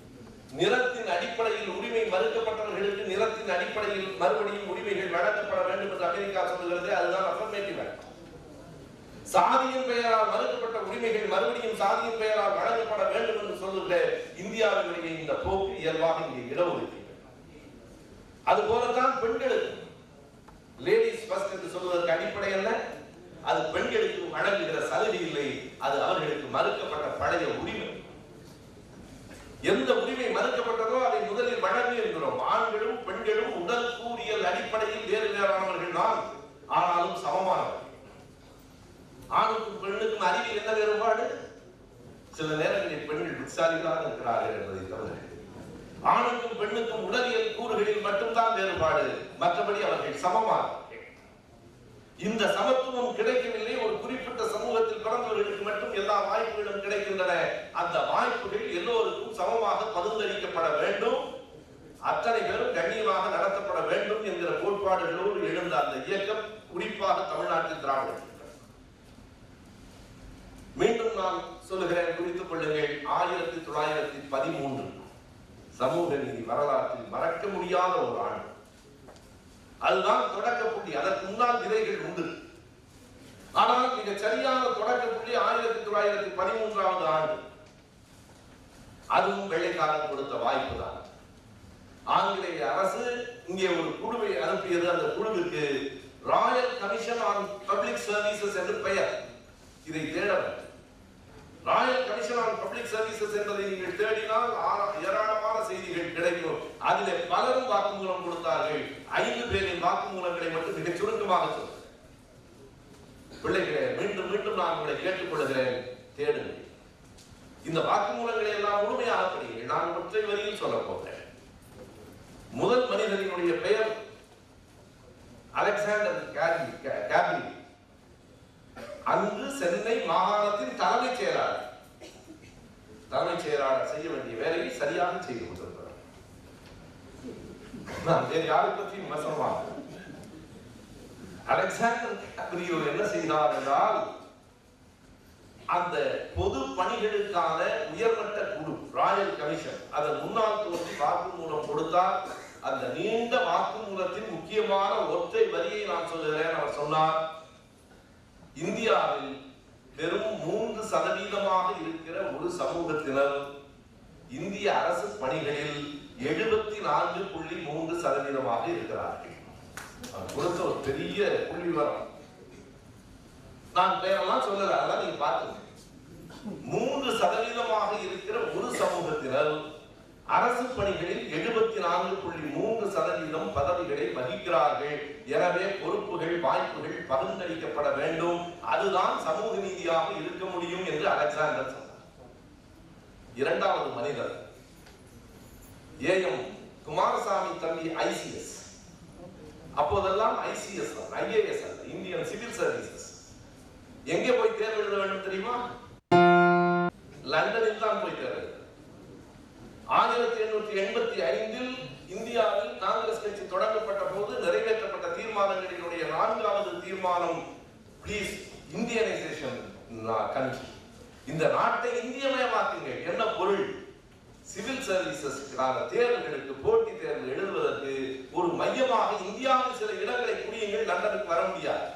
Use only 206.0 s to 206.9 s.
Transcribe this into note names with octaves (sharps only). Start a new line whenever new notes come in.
F3 F4